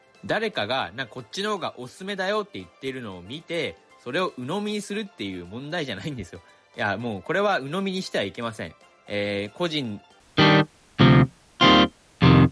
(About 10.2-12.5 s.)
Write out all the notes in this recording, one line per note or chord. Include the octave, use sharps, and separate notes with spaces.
D#3 G3 D4
D2 C3 F3
D#2 D#3 G3 C4 F4
F2 C3 D#3